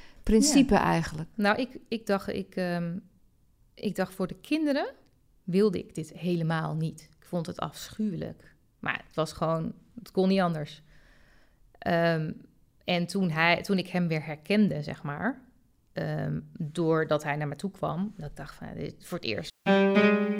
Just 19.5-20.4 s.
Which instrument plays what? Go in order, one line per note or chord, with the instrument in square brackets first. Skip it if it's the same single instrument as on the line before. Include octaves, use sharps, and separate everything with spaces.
[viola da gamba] G3
G#3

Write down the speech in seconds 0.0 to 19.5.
principe eigenlijk. Nou, ik, ik, dacht, ik, um, ik dacht voor de kinderen wilde ik dit helemaal niet. Ik vond het afschuwelijk. Maar het was gewoon, het kon niet anders. Um, en toen, hij, toen ik hem weer herkende, zeg maar, ehm, doordat hij naar me toe kwam, dat ik dacht van, dit, voor het eerst